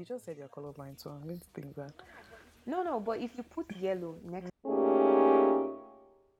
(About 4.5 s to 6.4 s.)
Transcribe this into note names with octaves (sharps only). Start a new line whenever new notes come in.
A#2 A3 C#4 D#4 G4 G#4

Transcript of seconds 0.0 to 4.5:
just said you're colorblind, so I'm going to think that. No, no, but if you put yellow next